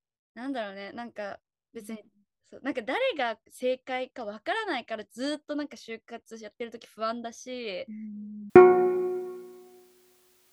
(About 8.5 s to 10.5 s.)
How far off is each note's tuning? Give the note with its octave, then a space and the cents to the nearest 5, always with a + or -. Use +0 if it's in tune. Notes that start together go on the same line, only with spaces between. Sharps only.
F#4 -25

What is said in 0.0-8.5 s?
なんだろうね、なんか別に、そう、なんか誰が正解かわからないからずっとなんか就活やってる時不安だし、うん。